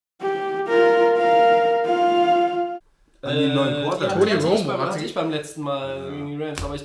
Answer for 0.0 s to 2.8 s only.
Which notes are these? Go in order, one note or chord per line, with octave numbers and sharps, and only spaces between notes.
G4
F4 A#4
A#4 F5
F4 F5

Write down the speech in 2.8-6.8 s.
An die neuen Äh, Quarterback. die Tony Romo beim, hat hatte ich beim letzten Mal gegen die Rams, aber ich